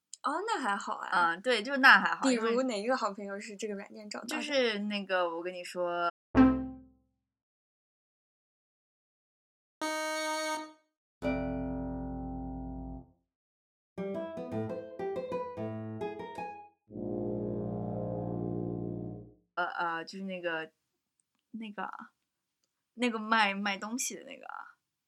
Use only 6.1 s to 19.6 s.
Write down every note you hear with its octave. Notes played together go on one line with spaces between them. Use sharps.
C2 A2 C4
D#4 C#7
A1 F2 C3 D5
G3
E4
B3
A2
C5
G4
C5
B4
A2
G#4
A#4
G#5
A#1 G#2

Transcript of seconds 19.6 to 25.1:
呃，就是那个那个啊那个卖卖东西的那个啊